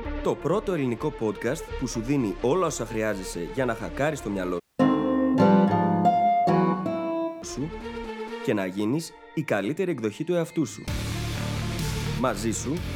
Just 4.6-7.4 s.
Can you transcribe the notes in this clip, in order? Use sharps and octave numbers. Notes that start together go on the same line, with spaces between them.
D2 D#3 C4
F3 G3 B4
G#2 F3
F5
E2 E3 F#3 F#4
E4